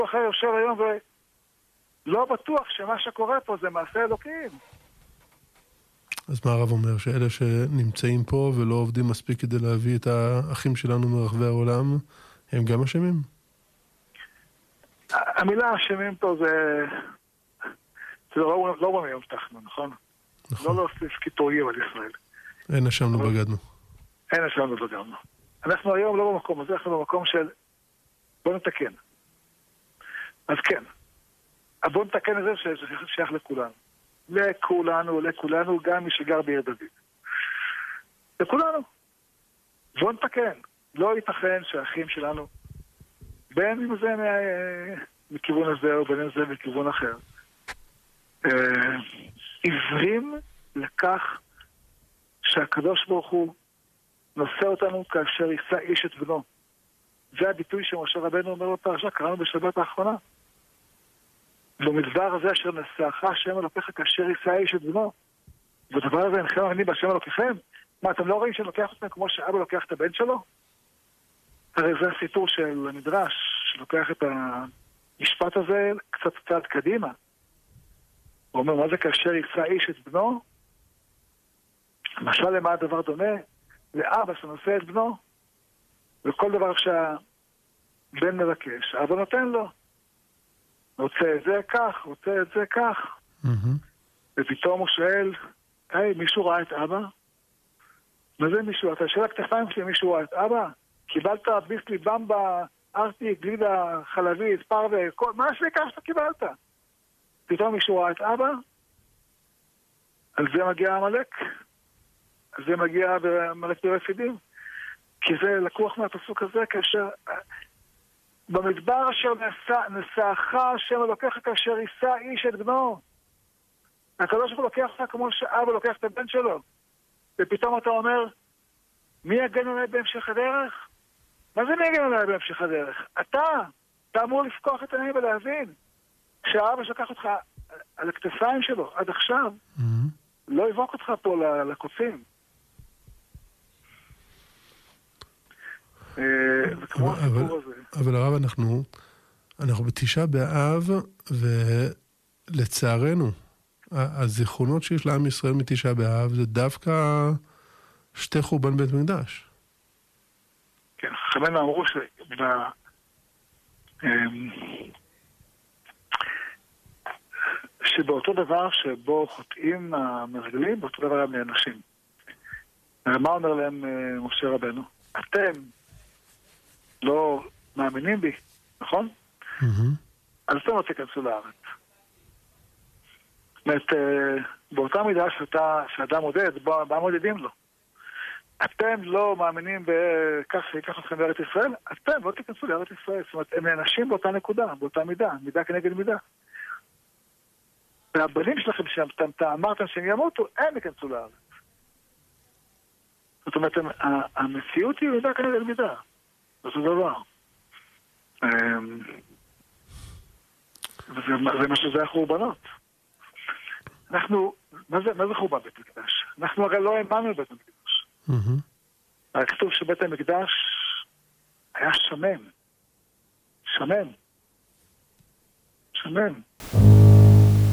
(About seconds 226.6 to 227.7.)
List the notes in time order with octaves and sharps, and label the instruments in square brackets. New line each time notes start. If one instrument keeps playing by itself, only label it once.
[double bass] G#1